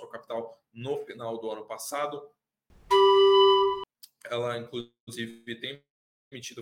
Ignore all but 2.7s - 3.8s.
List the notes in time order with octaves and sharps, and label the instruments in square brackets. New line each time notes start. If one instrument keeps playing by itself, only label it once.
[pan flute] G4 [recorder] B5